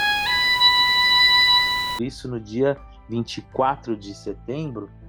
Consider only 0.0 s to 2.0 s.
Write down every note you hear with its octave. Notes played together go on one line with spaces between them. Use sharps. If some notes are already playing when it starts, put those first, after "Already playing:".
Already playing: G#5
B5
B5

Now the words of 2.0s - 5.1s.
isso no dia 24 de setembro,